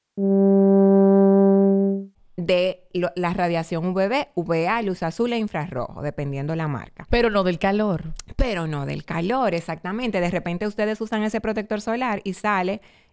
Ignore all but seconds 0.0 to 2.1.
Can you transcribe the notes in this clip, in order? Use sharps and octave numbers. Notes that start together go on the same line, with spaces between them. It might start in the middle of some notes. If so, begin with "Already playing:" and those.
G3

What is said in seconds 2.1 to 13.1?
de la radiación UVB, UVA, luz azul e infrarrojo, dependiendo la marca. Pero no del calor. Pero no del calor, exactamente. De repente ustedes usan ese protector solar y sale